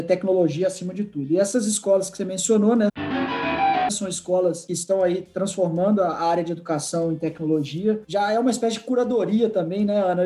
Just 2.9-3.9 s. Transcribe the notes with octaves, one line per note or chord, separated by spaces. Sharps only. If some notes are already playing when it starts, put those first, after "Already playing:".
D2 G2 D4
C4 C#4 F4 B4 C#5
A#4 G#5 B5
D#2 C4 D4 E4 G#5
G5
B3 C#4 G#4 F#5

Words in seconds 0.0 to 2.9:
Tecnologia acima de tudo. E essas escolas que você mencionou, né?